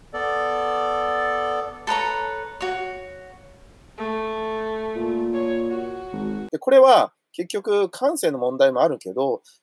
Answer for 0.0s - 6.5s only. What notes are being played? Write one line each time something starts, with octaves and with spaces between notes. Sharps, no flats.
B3 A4 D5
A4 B4 C#5 A#5
F#4 C#5
A3
A#2
C#5
F#4
G#1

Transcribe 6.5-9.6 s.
で、これは、結局、感性の問題もあるけど、